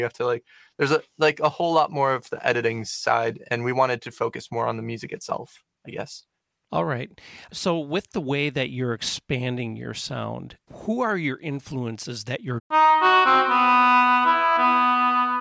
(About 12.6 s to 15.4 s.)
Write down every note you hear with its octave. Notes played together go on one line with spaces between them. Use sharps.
D#4
F#4
C4
B3
E4
B3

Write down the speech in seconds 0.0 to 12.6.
have to like there's a like a whole lot more of the editing side and we wanted to focus more on the music itself, I guess. All right. So, with the way that you're expanding your sound, who are your influences that you're